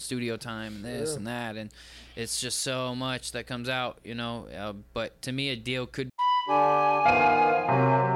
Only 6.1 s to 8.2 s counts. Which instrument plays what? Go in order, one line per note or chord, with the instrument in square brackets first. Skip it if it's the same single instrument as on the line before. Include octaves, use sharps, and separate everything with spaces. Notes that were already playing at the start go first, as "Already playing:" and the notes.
[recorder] B5
[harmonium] D3 D4 G4 [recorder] G#5
[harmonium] D#3 F3 B3 [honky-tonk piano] F5 D#7
[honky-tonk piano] C3 [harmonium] F#3 A#3